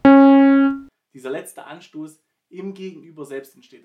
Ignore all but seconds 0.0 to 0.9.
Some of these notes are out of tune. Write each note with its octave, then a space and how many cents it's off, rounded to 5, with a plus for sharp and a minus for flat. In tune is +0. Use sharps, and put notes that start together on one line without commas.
C#4 -20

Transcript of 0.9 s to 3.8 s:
dieser letzte Anstoß im Gegenüber selbst entsteht.